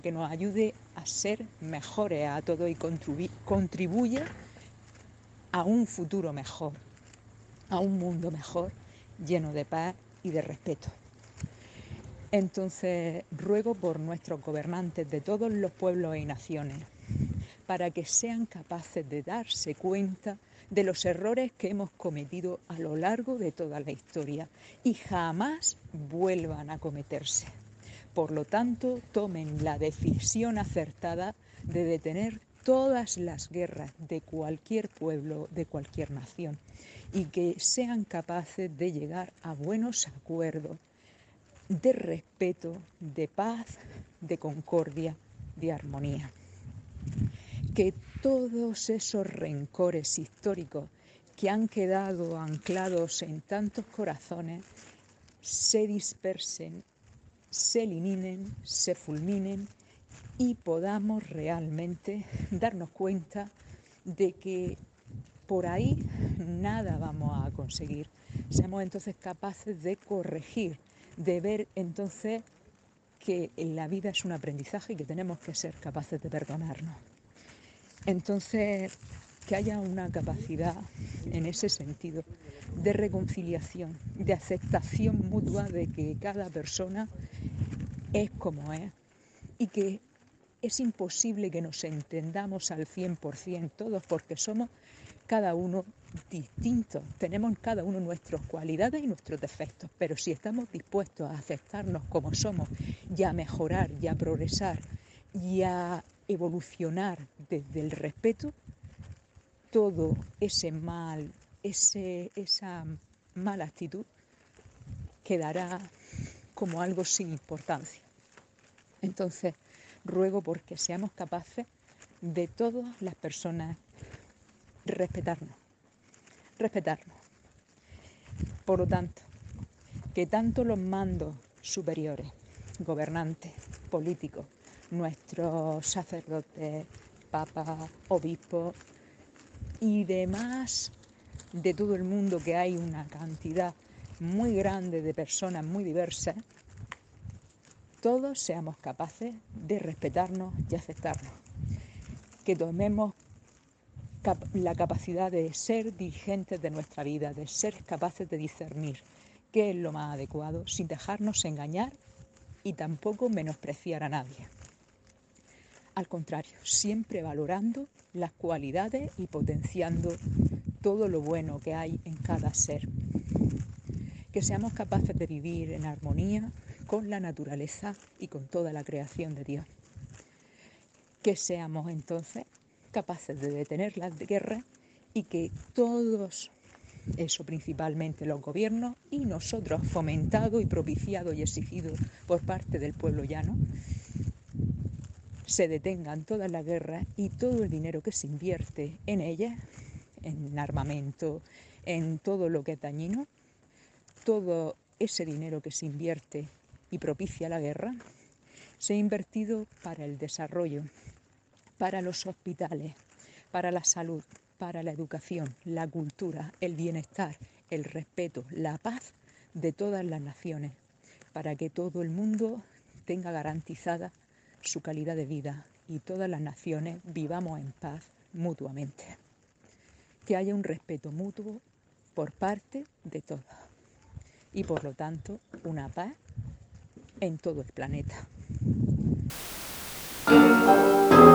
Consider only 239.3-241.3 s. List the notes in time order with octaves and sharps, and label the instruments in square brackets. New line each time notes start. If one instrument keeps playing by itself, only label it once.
[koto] F#3 A#3 D4 [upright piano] F6
[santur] G3 G5 E6
[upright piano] E1 [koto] C4 C#4 G#4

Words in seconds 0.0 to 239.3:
que nos ayude a ser mejores a todo y contribuya a un futuro mejor, a un mundo mejor, lleno de paz y de respeto. Entonces ruego por nuestros gobernantes de todos los pueblos y naciones, para que sean capaces de darse cuenta de los errores que hemos cometido a lo largo de toda la historia y jamás vuelvan a cometerse. Por lo tanto, tomen la decisión acertada de detener todas las guerras de cualquier pueblo, de cualquier nación, y que sean capaces de llegar a buenos acuerdos de respeto, de paz, de concordia, de armonía. Que todos esos rencores históricos que han quedado anclados en tantos corazones se dispersen, se eliminen, se fulminen y podamos realmente darnos cuenta de que por ahí nada vamos a conseguir. Seamos entonces capaces de corregir, de ver entonces que la vida es un aprendizaje y que tenemos que ser capaces de perdonarnos. Entonces, que haya una capacidad en ese sentido de reconciliación, de aceptación mutua de que cada persona es como es y que es imposible que nos entendamos al 100% todos porque somos cada uno distintos, tenemos cada uno nuestras cualidades y nuestros defectos, pero si estamos dispuestos a aceptarnos como somos y a mejorar y a progresar y a evolucionar desde el respeto, todo ese mal, ese, esa mala actitud quedará como algo sin importancia. Entonces, ruego porque seamos capaces de todas las personas respetarnos, respetarnos. Por lo tanto, que tanto los mandos superiores, gobernantes, políticos, nuestros sacerdotes, papas, obispos y demás de todo el mundo que hay una cantidad muy grande de personas muy diversas, todos seamos capaces de respetarnos y aceptarnos. Que tomemos la capacidad de ser dirigentes de nuestra vida, de ser capaces de discernir qué es lo más adecuado sin dejarnos engañar y tampoco menospreciar a nadie. Al contrario, siempre valorando las cualidades y potenciando todo lo bueno que hay en cada ser. Que seamos capaces de vivir en armonía con la naturaleza y con toda la creación de Dios. Que seamos entonces capaces de detener las guerras y que todos, eso principalmente los gobiernos y nosotros, fomentado y propiciado y exigido por parte del pueblo llano, se detengan todas las guerras y todo el dinero que se invierte en ellas, en armamento, en todo lo que es dañino, todo ese dinero que se invierte y propicia la guerra, se ha invertido para el desarrollo, para los hospitales, para la salud, para la educación, la cultura, el bienestar, el respeto, la paz de todas las naciones, para que todo el mundo tenga garantizada su calidad de vida y todas las naciones vivamos en paz mutuamente. Que haya un respeto mutuo por parte de todos y por lo tanto una paz en todo el planeta.